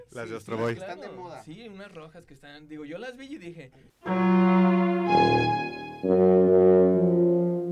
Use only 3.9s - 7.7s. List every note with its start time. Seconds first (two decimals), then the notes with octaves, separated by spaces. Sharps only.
4.06 F#3 F4
5.08 D#1 G#5
6.04 F#2
6.47 F#2
6.95 F3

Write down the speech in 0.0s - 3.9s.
Las de Sí, Astro sí, Boy. Están de moda. Sí, unas rojas que están. Digo, yo las vi y dije,